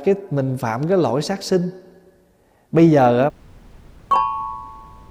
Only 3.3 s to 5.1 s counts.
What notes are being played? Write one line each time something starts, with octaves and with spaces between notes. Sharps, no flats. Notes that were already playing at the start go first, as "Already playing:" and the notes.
A5 B5 C#6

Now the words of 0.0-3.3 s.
cái, mình phạm cái lỗi sát sinh. Bây giờ